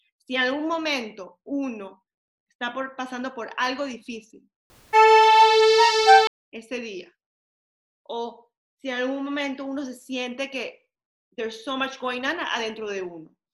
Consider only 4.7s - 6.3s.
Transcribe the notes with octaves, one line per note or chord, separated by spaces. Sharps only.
A4 A5
A#5
G5